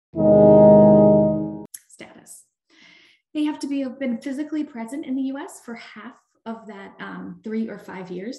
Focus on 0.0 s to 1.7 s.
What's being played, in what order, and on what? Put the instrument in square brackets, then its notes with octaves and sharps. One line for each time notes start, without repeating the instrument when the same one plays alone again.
[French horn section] E2 C3 D#3 G#3 D#4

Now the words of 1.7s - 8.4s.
status. They have to be have been physically present in the US for half of that um, three or five years.